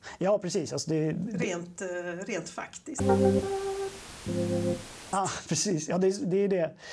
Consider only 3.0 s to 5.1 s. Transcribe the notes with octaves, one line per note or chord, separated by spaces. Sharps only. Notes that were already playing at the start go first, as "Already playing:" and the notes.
Already playing: G2 G3 C4
G4 A#4
G4
G4
G#2 F3 C4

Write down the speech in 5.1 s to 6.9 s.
Ja, precis. Ja, det, det är det.